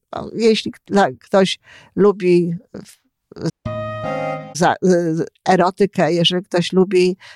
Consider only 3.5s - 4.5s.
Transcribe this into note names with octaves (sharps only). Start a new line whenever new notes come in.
A2 D#5
D#3 G#3 C4 C#4 F5